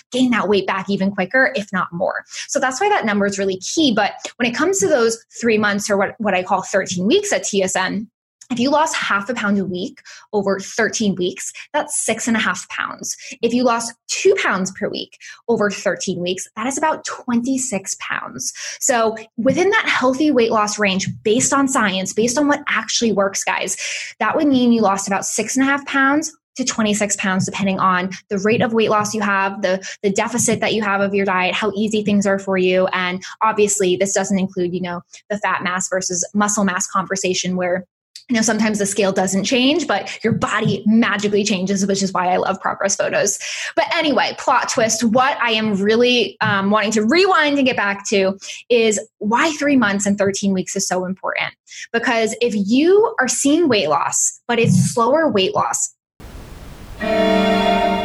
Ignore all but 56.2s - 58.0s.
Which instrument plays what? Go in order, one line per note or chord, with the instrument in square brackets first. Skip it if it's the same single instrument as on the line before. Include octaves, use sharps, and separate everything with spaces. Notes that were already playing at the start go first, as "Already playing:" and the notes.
[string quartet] G3 D#4 F5 [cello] A3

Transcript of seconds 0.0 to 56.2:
gain that weight back even quicker, if not more. So that's why that number is really key. But when it comes to those three months or what, what I call 13 weeks at TSN, if you lost half a pound a week over 13 weeks, that's six and a half pounds. If you lost two pounds per week over 13 weeks, that is about 26 pounds. So within that healthy weight loss range, based on science, based on what actually works, guys, that would mean you lost about six and a half pounds to 26 pounds depending on the rate of weight loss you have the the deficit that you have of your diet how easy things are for you and obviously this doesn't include you know the fat mass versus muscle mass conversation where you know sometimes the scale doesn't change but your body magically changes which is why i love progress photos. But anyway plot twist. What i am really um, wanting to rewind and get back to is why three months and 13 weeks is so important. Because if you are seeing weight loss but it's slower weight loss